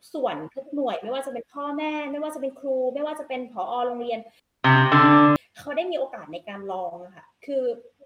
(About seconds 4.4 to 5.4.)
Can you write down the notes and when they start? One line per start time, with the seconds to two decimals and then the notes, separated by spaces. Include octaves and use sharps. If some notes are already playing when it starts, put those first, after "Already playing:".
4.64 C3
4.92 D3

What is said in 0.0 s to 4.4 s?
ส่วนทุกหน่วย ไม่ว่าจะเป็นพ่อแม่ ไม่ว่าจะเป็นครู ไม่ว่าจะเป็นผอโรงเรียน